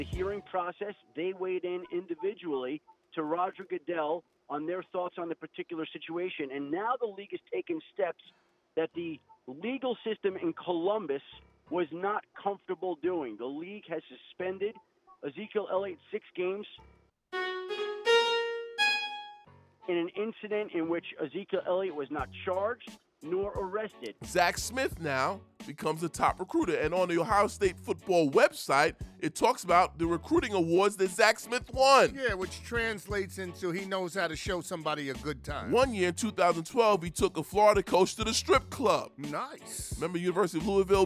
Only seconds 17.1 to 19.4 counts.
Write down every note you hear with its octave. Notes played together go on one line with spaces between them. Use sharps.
F#4
G#4
A#4
G#5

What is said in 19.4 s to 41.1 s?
in an incident in which Ezekiel Elliott was not charged nor arrested. Zach Smith now becomes a top recruiter. And on the Ohio State football website, it talks about the recruiting awards that Zach Smith won. yeah, which translates into he knows how to show somebody a good time. One year in 2012, he took a Florida coach to the strip club. Nice. Remember University of Louisville